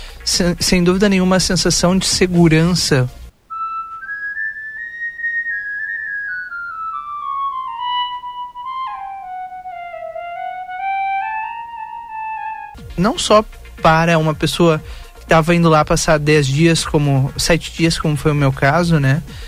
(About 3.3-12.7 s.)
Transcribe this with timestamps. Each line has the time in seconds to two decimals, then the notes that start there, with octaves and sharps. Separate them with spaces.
3.50 E6
4.02 G6
4.07 G#6
4.35 A6
4.78 A#6
5.22 A#6
5.51 G#6
5.79 A6
5.88 A#6
5.96 A6
6.07 G#6
6.28 F#6
6.50 F6
6.71 E6
6.93 D6
7.22 C#6
7.51 C6
7.68 A#5
7.79 B5
8.22 B5
8.55 B5
8.64 C6
8.87 G#5
8.94 G5
9.21 F#5
9.50 F#5
9.64 F#5
9.72 F5
9.93 E5
10.06 E5
10.15 F5
10.36 F#5
10.67 F#5
10.79 G5
11.22 A5
11.43 A#5
11.65 A#5
11.77 A5
11.87 A#5
12.08 A5
12.37 G#5
12.46 A5
12.54 G#5